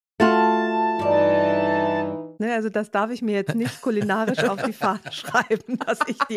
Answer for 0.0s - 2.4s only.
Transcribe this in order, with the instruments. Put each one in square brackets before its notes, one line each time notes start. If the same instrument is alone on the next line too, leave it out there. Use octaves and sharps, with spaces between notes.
[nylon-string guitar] A3 F4 F#4 [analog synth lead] A5
[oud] G2 D5 [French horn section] E3 D#4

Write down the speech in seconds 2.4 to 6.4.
Ne? Also das darf ich mir jetzt nicht kulinarisch auf die Fahne schreiben, dass ich die